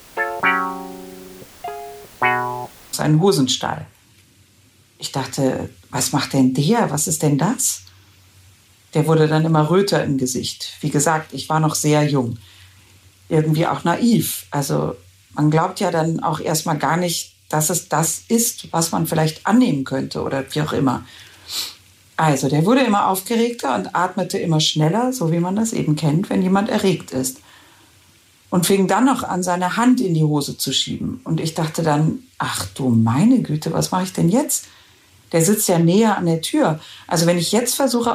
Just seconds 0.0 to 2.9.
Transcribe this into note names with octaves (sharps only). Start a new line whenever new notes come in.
F4 A4 C#5 F5
F#3 C#4 G4 F#5 A#5
G#4 F5
B2 F#4 G#4 F#5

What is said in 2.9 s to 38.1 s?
seinen Hosenstall. Ich dachte, was macht denn der? Was ist denn das? Der wurde dann immer röter im Gesicht. Wie gesagt, ich war noch sehr jung. Irgendwie auch naiv. Also man glaubt ja dann auch erstmal gar nicht, dass es das ist, was man vielleicht annehmen könnte oder wie auch immer. Also, der wurde immer aufgeregter und atmete immer schneller, so wie man das eben kennt, wenn jemand erregt ist. Und fing dann noch an, seine Hand in die Hose zu schieben. Und ich dachte dann, ach du meine Güte, was mache ich denn jetzt? Der sitzt ja näher an der Tür. Also wenn ich jetzt versuche,